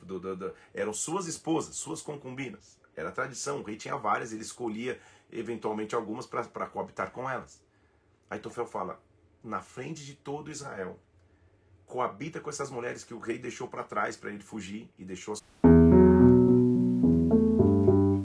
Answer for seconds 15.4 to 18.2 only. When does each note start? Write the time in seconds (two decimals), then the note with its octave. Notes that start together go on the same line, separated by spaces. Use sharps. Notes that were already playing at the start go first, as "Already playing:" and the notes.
15.64 E2
15.92 F#3
16.20 B2
16.48 B2
16.75 F#3
17.03 E2
17.31 A3
17.59 G2
17.88 G2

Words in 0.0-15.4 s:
do, do, eram suas esposas, suas concubinas. Era tradição, o rei tinha várias, ele escolhia eventualmente algumas para coabitar com elas. Aí Tofel fala: na frente de todo Israel, coabita com essas mulheres que o rei deixou para trás para ele fugir e deixou-as